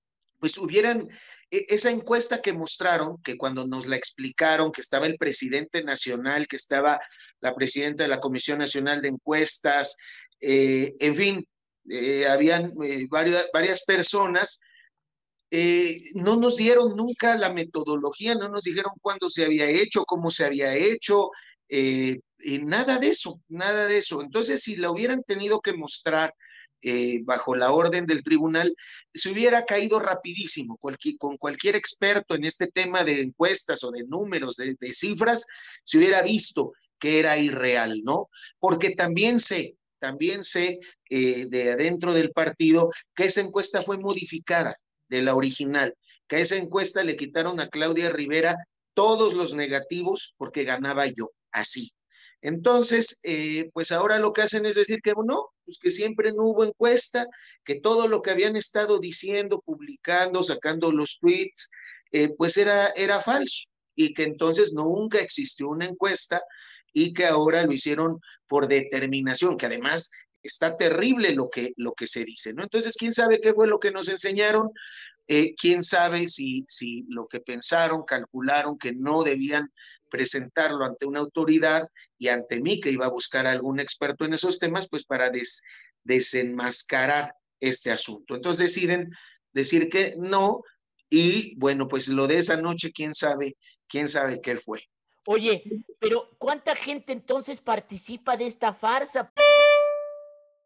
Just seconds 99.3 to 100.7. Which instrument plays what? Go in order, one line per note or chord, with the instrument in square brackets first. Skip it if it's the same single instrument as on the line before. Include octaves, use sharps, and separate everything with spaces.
[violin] D5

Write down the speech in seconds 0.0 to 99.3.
pues hubieran e, esa encuesta que mostraron, que cuando nos la explicaron, que estaba el presidente nacional, que estaba la presidenta de la Comisión Nacional de Encuestas, eh, en fin, eh, habían eh, varias, varias, personas, no nos dieron nunca la metodología, no nos dijeron cuándo se había hecho, cómo se había hecho, nada de eso, nada de eso. Entonces, si la hubieran tenido que mostrar eh, bajo la orden del tribunal, se hubiera caído rapidísimo. con cualquier experto en este tema de encuestas o de números, de, cifras, se hubiera visto que era irreal, ¿no? Porque también sé, también sé eh, de adentro del partido que esa encuesta fue modificada de la original, que a esa encuesta le quitaron a Claudia Rivera todos los negativos porque ganaba yo, así. Entonces, eh, pues ahora lo que hacen es decir que no, pues que siempre no hubo encuesta, que todo lo que habían estado diciendo, publicando, sacando los tweets, eh, pues era, era falso y que entonces nunca existió una encuesta y que ahora lo hicieron por determinación, que además está terrible lo que, lo que se dice, ¿no? Entonces, ¿quién sabe qué fue lo que nos enseñaron? Eh, quién sabe si, si lo que pensaron, calcularon que no debían presentarlo ante una autoridad y ante mí, que iba a buscar a algún experto en esos temas, pues para desenmascarar este asunto. Entonces deciden decir que no, y bueno, pues lo de esa noche, quién sabe, quién sabe qué fue. Oye, pero ¿cuánta gente entonces participa de esta farsa?